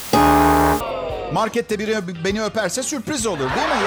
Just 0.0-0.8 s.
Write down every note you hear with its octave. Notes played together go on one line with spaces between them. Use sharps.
D2 D#3 D4 G#4